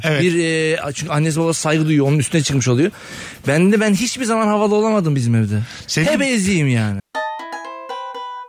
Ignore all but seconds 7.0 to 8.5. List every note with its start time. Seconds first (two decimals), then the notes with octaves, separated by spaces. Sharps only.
7.15 D#5 A5
7.39 E4
7.52 G#5
7.64 C5
7.89 B4 G5
8.14 B4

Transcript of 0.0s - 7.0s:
Evet. Bir e, çünkü annesi babası saygı duyuyor. Onun üstüne çıkmış oluyor. Ben de ben hiçbir zaman havalı olamadım bizim evde. Senin- Hep eziyim yani.